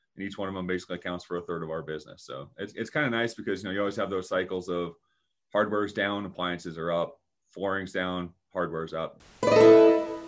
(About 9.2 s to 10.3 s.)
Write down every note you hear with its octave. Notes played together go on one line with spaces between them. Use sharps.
E4 A4 B4 D5 D#5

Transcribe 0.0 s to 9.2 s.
And each one of them basically accounts for a third of our business. So it's it's kind of nice because you know you always have those cycles of hardware's down, appliances are up, flooring's down, hardware's up.